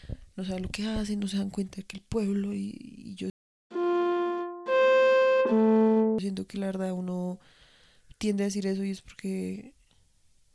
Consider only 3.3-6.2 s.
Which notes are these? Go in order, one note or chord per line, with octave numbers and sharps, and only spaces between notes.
F4
C5
A3